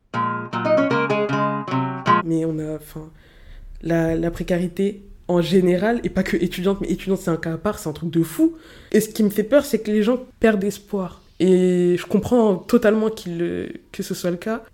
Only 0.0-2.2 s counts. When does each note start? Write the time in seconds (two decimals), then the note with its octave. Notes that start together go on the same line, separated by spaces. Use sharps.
0.14 A#2 F3 G#3
0.53 A#2 F#3
0.65 D#4 D#5
0.77 C#4 C#5
0.90 C#3 G#3 A#3 A#4
1.10 G#3 G#4
1.29 C#3 G#3
1.68 C3 F#3
2.06 A#2 F3 G#3